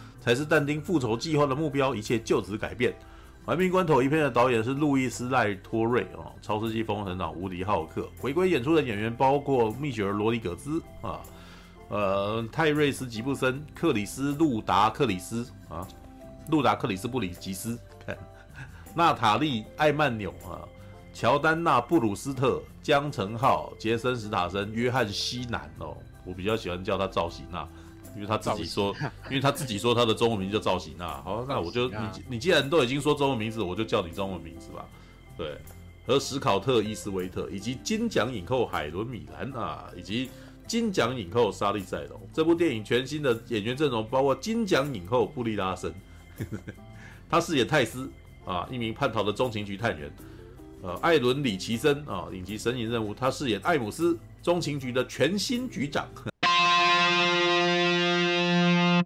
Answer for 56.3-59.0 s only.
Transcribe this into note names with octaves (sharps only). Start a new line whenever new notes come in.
F3 C6